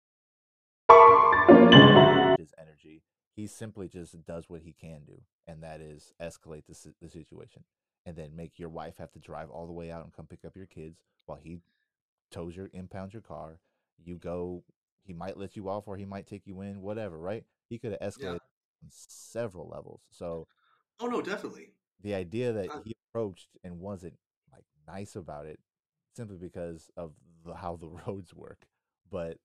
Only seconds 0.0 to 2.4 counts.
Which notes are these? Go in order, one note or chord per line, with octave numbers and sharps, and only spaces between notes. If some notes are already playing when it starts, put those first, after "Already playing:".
A#4 E5 A5 B5 C#6 D6
C6
A6
F3 A#3 C#4 F4
G1 C#3 G#3 C6 A6 F#7
F#4 E5 A#5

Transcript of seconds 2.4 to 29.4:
his energy, he simply just does what he can do, and that is escalate the the situation, and then make your wife have to drive all the way out and come pick up your kids while he tows your impounds your car. You go, he might let you off, or he might take you in, whatever. Right? He could have escalated on several levels. So Oh no, definitely. the idea that Uh, he approached and wasn't like nice about it simply because of the, how the roads work but